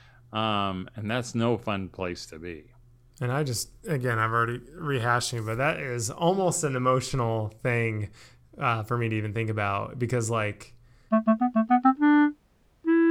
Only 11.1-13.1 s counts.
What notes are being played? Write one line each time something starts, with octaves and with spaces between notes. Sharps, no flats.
A3
A3
B3
A3
B3
C4
D4
E4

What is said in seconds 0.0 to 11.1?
Um, and that's no fun place to be. And I just, again, I'm already rehashing, but that is almost an emotional thing uh, for me to even think about because, like,